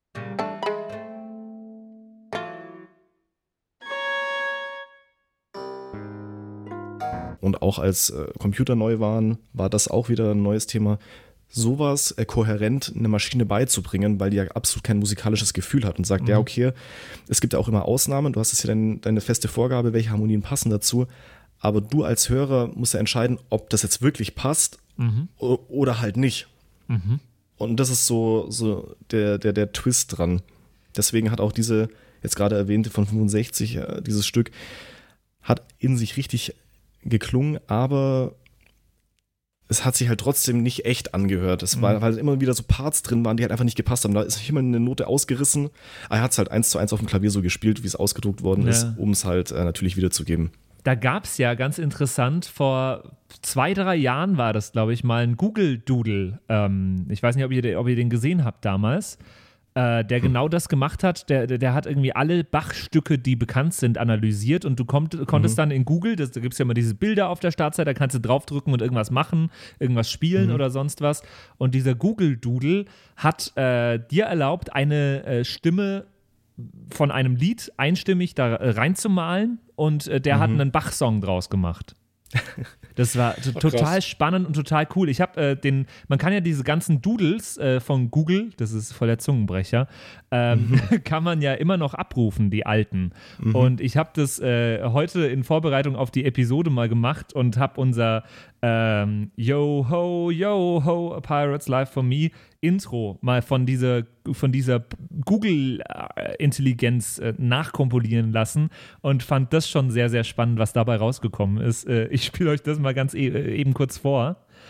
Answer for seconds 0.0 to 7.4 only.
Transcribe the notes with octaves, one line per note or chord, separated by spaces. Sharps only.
A#2 C#3 G3
E3 A3 D4 A5
G#3 B5
A3 C4
E3 F#3 A3 F4
C#5 A#5 G#6
C2 G3
G#2
F4 B4
D#3 C#5 F5 F#5 D#6
D1 F2 A#2